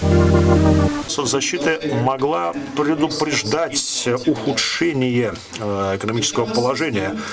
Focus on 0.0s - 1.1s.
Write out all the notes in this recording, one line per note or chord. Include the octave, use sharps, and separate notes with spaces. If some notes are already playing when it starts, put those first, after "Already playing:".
Already playing: F2 D#3 G3
F4
F4
D#4
D4